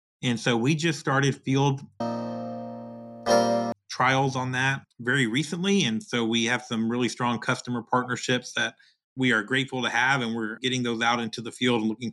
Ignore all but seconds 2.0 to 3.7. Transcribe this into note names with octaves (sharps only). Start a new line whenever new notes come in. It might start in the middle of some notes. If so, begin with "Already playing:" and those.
Already playing: A#2 F3 C4 D#4
A#2 G3 C4 F4 A#4